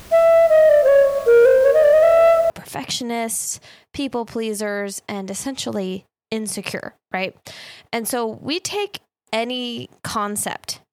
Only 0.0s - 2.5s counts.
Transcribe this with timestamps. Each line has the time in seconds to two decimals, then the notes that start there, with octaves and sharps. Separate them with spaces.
0.12 E5
0.50 D#5
0.69 D5
0.84 C5
0.88 C#5
1.26 A#4
1.45 C5
1.65 C#5
1.74 D#5
1.83 D5
1.93 D#5
2.03 E5